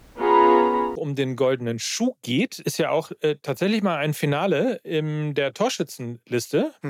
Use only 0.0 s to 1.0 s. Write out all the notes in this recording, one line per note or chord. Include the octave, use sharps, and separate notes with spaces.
B3 C#4 F4 G#4 A#5 B5